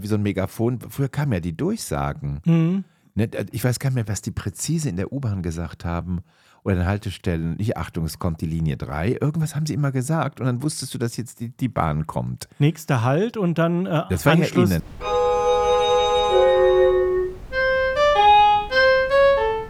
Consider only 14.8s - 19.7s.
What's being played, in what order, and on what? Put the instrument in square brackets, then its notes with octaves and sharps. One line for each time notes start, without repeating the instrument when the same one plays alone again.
[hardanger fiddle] G#3 D#6 [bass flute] B4
[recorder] F#4 [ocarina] C5
[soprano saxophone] C5
D5
G#4
C5
C#5
A4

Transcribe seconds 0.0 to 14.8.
wie so ein Megafon. Früher kamen ja die Durchsagen. Mhm. Ne, Ich weiß gar nicht mehr, was die präzise in der U-Bahn gesagt haben oder an Haltestellen. Nicht Achtung, es kommt die Linie 3. Irgendwas haben sie immer gesagt und dann wusstest du, dass jetzt die, die Bahn kommt. Nächster Halt und dann äh, Das war ja Anschluss innen.